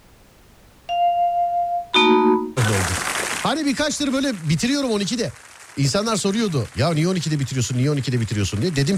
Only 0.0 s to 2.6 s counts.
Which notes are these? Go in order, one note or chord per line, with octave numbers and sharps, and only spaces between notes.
F5
A3 A#3 D#4 F#4 B5